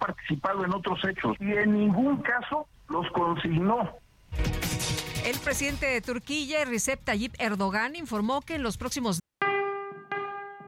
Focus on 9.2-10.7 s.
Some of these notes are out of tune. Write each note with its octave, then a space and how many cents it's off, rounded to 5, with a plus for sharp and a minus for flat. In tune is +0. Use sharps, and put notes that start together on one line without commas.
G4 +30
G4 +45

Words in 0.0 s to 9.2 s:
participado en otros hechos y en ningún caso los consignó el presidente de Turquía, Recep Tayyip Erdogan, informó que en los próximos